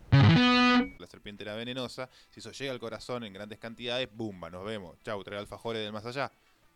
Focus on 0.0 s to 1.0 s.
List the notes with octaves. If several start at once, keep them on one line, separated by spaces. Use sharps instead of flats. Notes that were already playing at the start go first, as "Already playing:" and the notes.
C#3
G#2
E3
B3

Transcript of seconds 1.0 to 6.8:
la serpiente era venenosa. Si eso llega al corazón en grandes cantidades, ¡bumba! Nos vemos. Chau, trae alfajores del más allá.